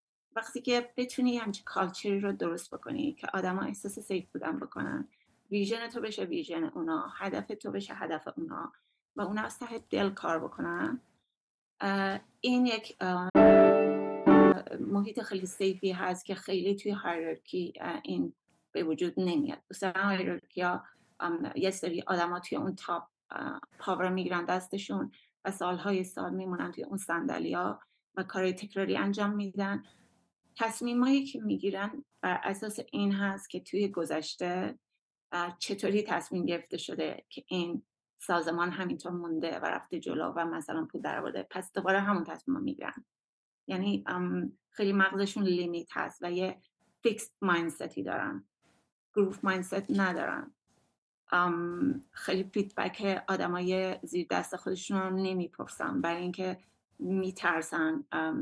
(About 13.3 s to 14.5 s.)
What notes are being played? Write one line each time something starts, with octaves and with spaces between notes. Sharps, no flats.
G3 D4 A4 E5
G3 D4 F#4 A4